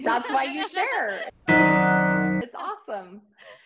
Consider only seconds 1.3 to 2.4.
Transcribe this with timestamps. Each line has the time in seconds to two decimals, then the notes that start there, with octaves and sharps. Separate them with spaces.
1.49 F#2 D#3 C4 D#4 D5 F#5 B6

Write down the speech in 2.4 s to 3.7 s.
It's awesome.